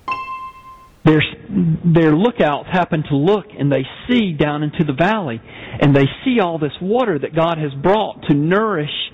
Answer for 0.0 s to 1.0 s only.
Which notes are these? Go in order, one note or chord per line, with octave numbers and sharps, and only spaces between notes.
C6 E7